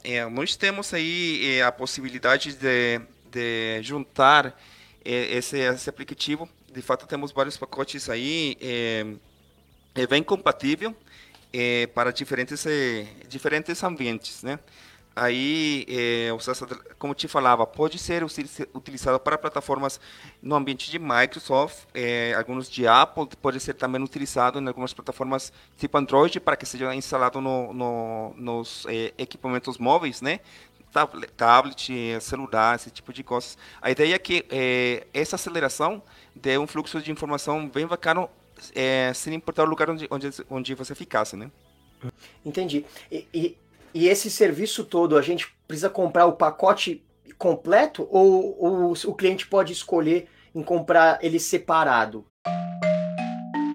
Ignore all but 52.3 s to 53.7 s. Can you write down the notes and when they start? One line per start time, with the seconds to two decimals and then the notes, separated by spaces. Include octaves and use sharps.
52.45 F3 F5
52.82 F3 D#5
53.18 A#3 F#5
53.54 D4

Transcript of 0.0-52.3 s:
É, nós temos aí é, a possibilidade de, de juntar é, esse, esse aplicativo. De fato, temos vários pacotes aí. É, é bem compatível é, para diferentes, diferentes ambientes, né? aí, é, como te falava, pode ser utilizado para plataformas no ambiente de Microsoft, é, alguns de Apple, pode ser também utilizado em algumas plataformas tipo Android para que seja instalado no, no, nos é, equipamentos móveis, né? Tablet, celular, esse tipo de coisas. A ideia é que é, essa aceleração dê um fluxo de informação bem bacana, é, sem importar o lugar onde, onde, onde você ficasse, né? Entendi. E, e e esse serviço todo, a gente precisa comprar o pacote completo ou, ou o cliente pode escolher em comprar ele separado?